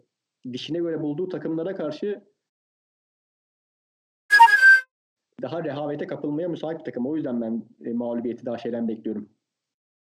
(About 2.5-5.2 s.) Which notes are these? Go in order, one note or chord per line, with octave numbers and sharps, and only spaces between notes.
G#6
A#5
G#6
G6